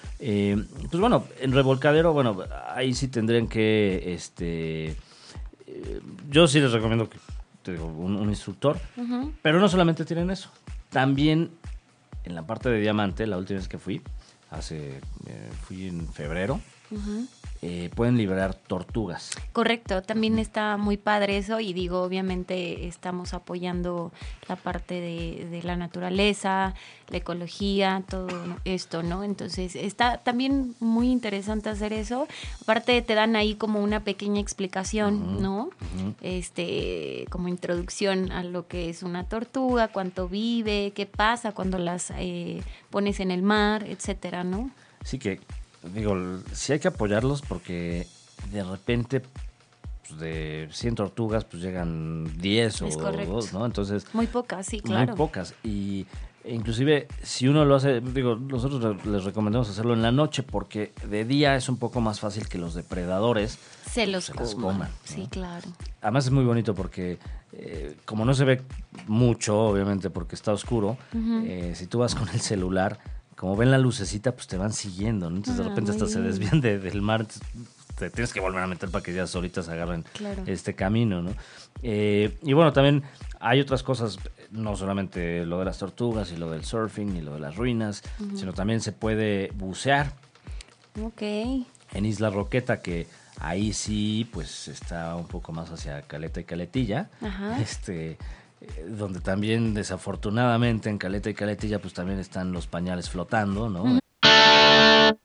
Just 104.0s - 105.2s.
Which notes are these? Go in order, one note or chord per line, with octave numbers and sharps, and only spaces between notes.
A3 D4